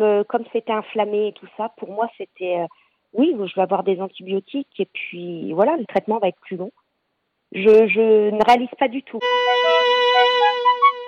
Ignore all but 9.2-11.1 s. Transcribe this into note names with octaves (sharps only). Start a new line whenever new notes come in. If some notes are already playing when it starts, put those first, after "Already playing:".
Already playing: B4
B5
F#5
E5
F#5
G#5
B5
C#6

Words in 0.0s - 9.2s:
euh, comme c'était inflammé et tout ça, pour moi c'était euh, oui, je vais avoir des antibiotiques et puis voilà, le traitement va être plus long. Je, je ne réalise pas du tout